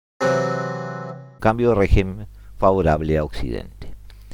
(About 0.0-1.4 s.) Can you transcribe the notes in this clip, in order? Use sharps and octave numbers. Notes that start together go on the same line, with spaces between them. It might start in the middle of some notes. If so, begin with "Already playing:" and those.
C3 E3 F#3 C4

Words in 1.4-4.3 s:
cambio de régimen favorable a Occidente.